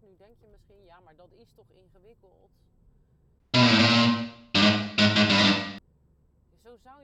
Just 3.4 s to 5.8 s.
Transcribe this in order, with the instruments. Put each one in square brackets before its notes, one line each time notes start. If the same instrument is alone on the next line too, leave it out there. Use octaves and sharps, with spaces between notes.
[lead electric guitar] B2
A#2
A2
A#2
G2
G#2
G#2
G#2
G2
G#2
G2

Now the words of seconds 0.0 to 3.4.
nu denk je misschien, ja, maar dat is toch ingewikkeld?